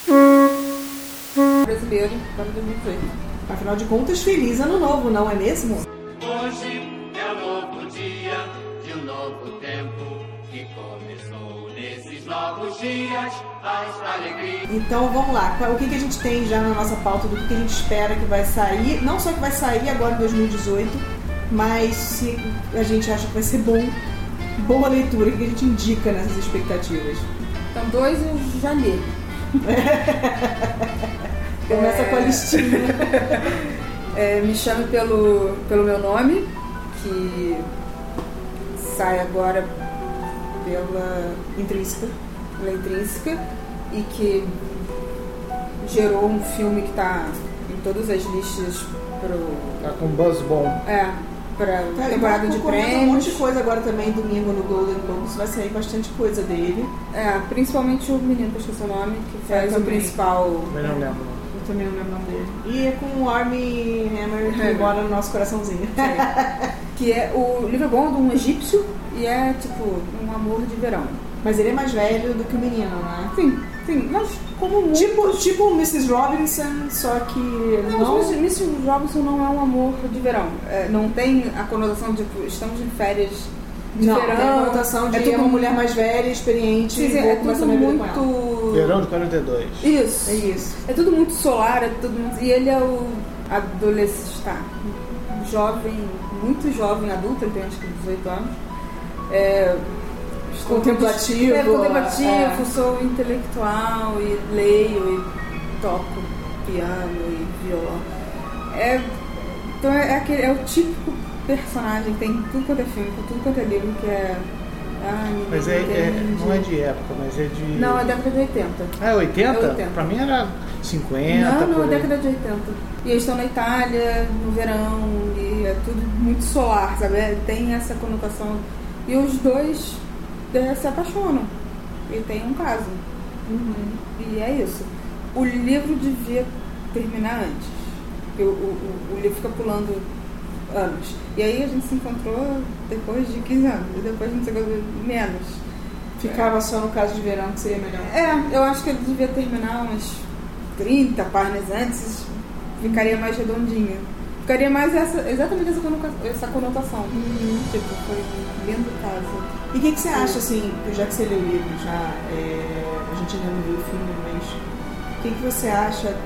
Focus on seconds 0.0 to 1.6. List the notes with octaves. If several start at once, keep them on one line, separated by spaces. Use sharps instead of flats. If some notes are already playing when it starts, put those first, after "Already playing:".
F4
C#4
C#4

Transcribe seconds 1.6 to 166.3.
brasileiro para 2018? Afinal de contas, feliz ano novo, não é mesmo? Hoje dias as alegrias. Então vamos lá, o que, que a gente tem já na nossa pauta do que, que a gente espera que vai sair, não só que vai sair agora em 2018, mas se a gente acha que vai ser bom, boa leitura, o que a gente indica nessas expectativas. Então, dois eu já li. Começa com a listinha. É, me chame pelo, pelo meu nome, que sai agora pela Intrínseca. Intrínseca e que gerou um filme que está em todas as listas pro, Tá com buzz bom. é, para Tá, temporada e de tá concorrendo Um monte prêmios. de coisa agora também, domingo no Golden Globes, vai sair bastante coisa dele. É, principalmente o menino que eu esqueci o nome, que faz o também. principal. Mas não lembro. Eu também não lembro o nome dele. E é com o Armie Hammer que mora no nosso coraçãozinho. Que é o livro é bom de um egípcio e é tipo um amor de verão. Mas ele é mais velho do que o menino, né? Sim, sim, mas como muito. Tipo, tipo o Mrs. Robinson, só que Não, não... Mrs. Robinson não é um amor de verão. É, não tem a conotação de tipo, estamos em férias de não, verão. tem a conotação de é é, tudo uma mulher mais velha, experiente, Sim, sim, é tudo muito. Verão de 42. Isso. É isso. É tudo muito solar, é tudo muito... E ele é o adolescente, tá? Jovem, muito jovem, adulto, ele tem acho que 18 anos. É, Contemplativo, É, contemplativo, é. sou intelectual e leio e toco piano e violão. É, então é, é aquele, é o típico personagem, tem tudo quanto é filme, tem tudo quanto é livro, que é. Ai, Mas é, é- não é de época, mas é de. Não, é década de 80. Ah, é 80? É 80. Pra mim era 50. Não, não, por é aí. década de 80. E eles estão na Itália, no verão, e é tudo muito solar, sabe? É, Tem essa conotação. E os dois se apaixonam. E tem um caso. E é isso. O livro devia terminar antes. O, o, o- livro fica pulando anos. E aí a gente se encontrou depois de 15 anos. E depois a gente se encontrou menos. Ficava só no caso de verão, que seria melhor. É, eu acho que ele devia terminar umas 30 páginas antes, ficaria mais redondinho. Ficaria mais essa, exatamente essa, conoca- essa conotação. Tipo, foi um lindo caso. E o que, que você acha, assim, já que você leu o livro, já, é, a gente ainda não viu o filme, mas o que, que você acha